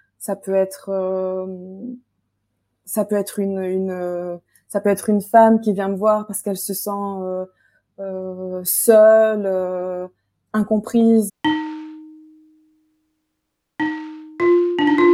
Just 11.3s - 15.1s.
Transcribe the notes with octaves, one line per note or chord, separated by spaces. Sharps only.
D#4
D#4
F4
D4
D#4
F4